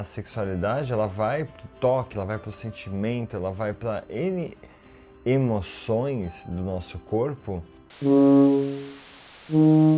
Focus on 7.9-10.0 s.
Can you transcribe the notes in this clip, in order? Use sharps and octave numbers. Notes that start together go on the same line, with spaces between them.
C#3
D#3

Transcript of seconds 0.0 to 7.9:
A sexualidade ela vai para o toque, ela vai para o sentimento, ela vai para N emoções do nosso corpo